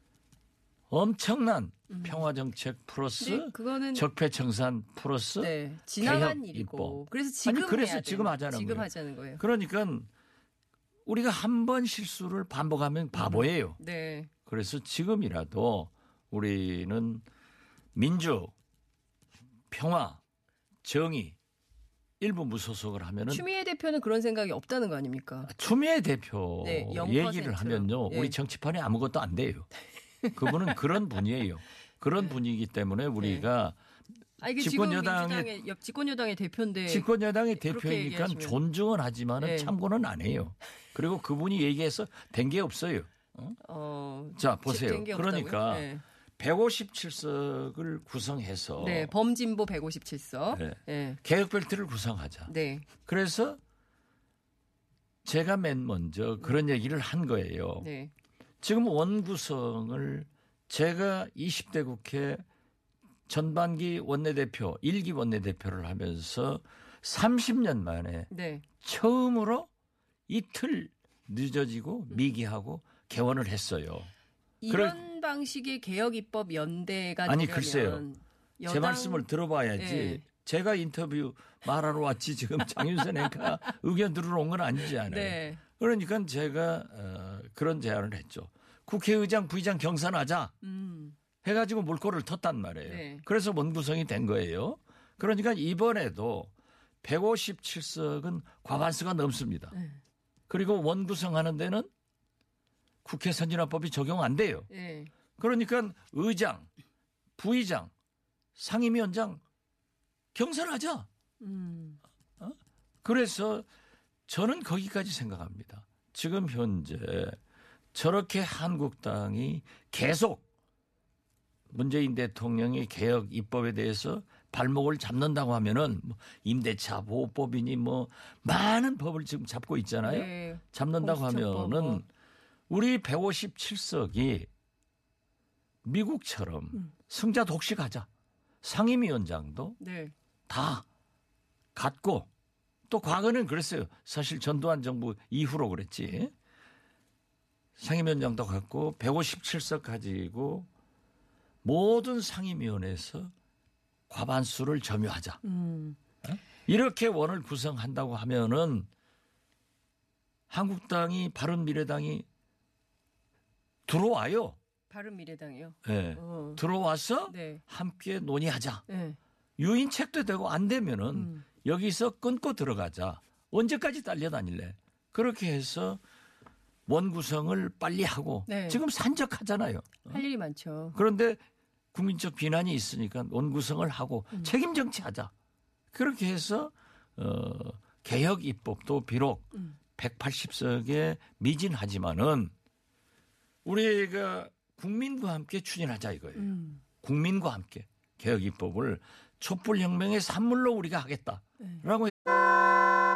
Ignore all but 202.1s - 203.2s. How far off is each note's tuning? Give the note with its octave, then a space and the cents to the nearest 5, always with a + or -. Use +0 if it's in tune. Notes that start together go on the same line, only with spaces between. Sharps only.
G3 -25 F4 +10 B4 +45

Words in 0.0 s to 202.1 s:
엄청난 평화 정책 플러스 네, 적폐 청산 플러스 네, 지나간 일이고 입법. 그래서 지금 아니 그래서 지금 하자는 지금 거예요. 하자는 거예요. 그러니까 우리가 한 번 실수를 반복하면 바보예요. 네. 그래서 지금이라도 우리는 민주, 평화, 정의 일부 무소속을 하면은 추미애 대표는 그런 생각이 없다는 거 아닙니까? 추미애 대표 네, 0%. 얘기를 하면요. 예. 우리 정치판에 아무것도 안 돼요. 그분은 그런 분이에요. 그런 분이기 때문에 우리가 아 이게 집권 여당의- 집권 여당의 대표인데 집권 여당의 네. 대표이니까 존중은 하지만은 네. 참고는 안 해요. 그리고 그분이 얘기해서 된 게 없어요. 어? 어, 자 보세요. 그러니까 네. 157석을 구성해서 네, 범진보 157석. 네. 네. 개혁 벨트를 구성하자. 네. 그래서 제가 맨 먼저 그런 얘기를 한 거예요. 네. 지금 원구성을 제가 20대 국회 전반기 원내대표, 1기 원내대표를 하면서 30년 만에 네. 처음으로 이틀 늦어지고 미기하고 개원을 했어요. 이런 방식의 개혁 입법 연대가 아니 글쎄요. 제 말씀을 들어봐야지. 네. 제가 인터뷰 말하러 왔지 지금 장윤선 앵커가 의견 들으러 온 건 아니잖아요. 네. 그러니까 제가 어, 그런 제안을 했죠. 국회의장, 부의장 경선하자. 음. 해가지고 물꼬를 텄단 말이에요. 네. 그래서 원구성이 된 거예요. 그러니까 이번에도 157석은 과반수가 넘습니다. 네. 그리고 원구성 하는 데는 국회 선진화법이 적용 안 돼요. 네. 그러니까 의장, 부의장, 상임위원장 경선하자. 음. 어? 그래서 저는 거기까지 생각합니다. 지금 현재 저렇게 한국당이 계속 문재인 대통령이 개혁 입법에 대해서 발목을 잡는다고 하면은 뭐 임대차 보호법이니 뭐 많은 법을 지금 잡고 있잖아요. 네. 잡는다고 하면은 뭐. 우리 157석이 미국처럼 음. 승자 독식하자. 상임위원장도 네. 다 갖고 또 과거는 그랬어요. 사실 전두환 정부 이후로 그랬지. 상임위원장도 갖고 157석 가지고 모든 상임위원회에서 과반수를 점유하자. 음. 이렇게 원을 구성한다고 하면은 한국당이 바른미래당이 들어와요. 바른 미래당이요. 예. 어. 들어와서 네. 함께 논의하자. 네. 유인책도 되고 안 되면은 음. 여기서 끊고 들어가자. 언제까지 딸려다닐래? 그렇게 해서 원 구성을 빨리 하고 네. 지금 산적하잖아요. 할 일이 많죠. 그런데 국민적 비난이 있으니까 원 구성을 하고 음. 책임 정치하자. 그렇게 해서 어 개혁 입법도 비록 음. 180석에 미진하지만은 우리가 국민과 함께 추진하자 이거예요. 음. 국민과 함께 개혁 입법을 촛불 혁명의 산물로 우리가 하겠다라고 네.